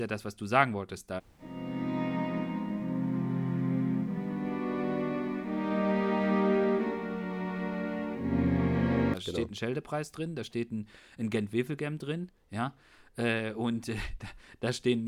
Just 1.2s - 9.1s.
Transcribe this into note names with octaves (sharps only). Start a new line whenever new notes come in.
C3 F3 G#3 B3 D#4
C3 F3 G#3
D#3 G3 B3 D4 F#4
G3 A#3 D#4 G4
F#3 A3 D4 F#4 A#4
E2 C3 F3 A#3 C#4